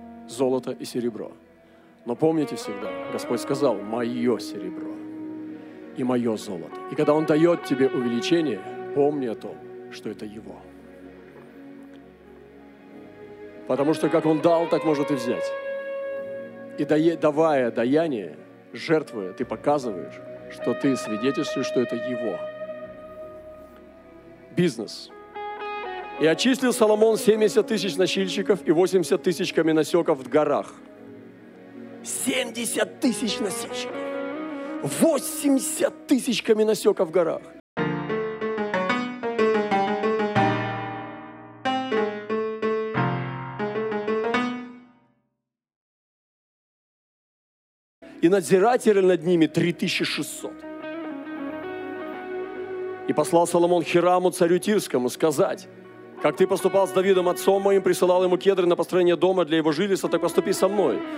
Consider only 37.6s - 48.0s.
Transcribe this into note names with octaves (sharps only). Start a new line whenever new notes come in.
D2 D3 F3 A#3
A3
A3
G#3
F#3
B3
A#3
A3
G#3
G3
G#3
A3
G#3
A#1 G#2 D#3 G3
C4
A3
G#3
A3
A3
C2 A#2 F3
G#3
A3
G#3
A3
A#3
B3